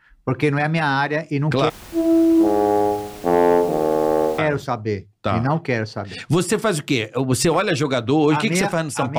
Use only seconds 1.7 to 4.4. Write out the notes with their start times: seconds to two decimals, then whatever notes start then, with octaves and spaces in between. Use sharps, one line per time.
1.95 E4
2.40 G#2
3.24 F2
3.67 D#2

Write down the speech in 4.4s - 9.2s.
quero saber. Tá. E não quero saber. Você faz o quê? Você olha jogador, hoje, A o que, que você faz no São a Paulo?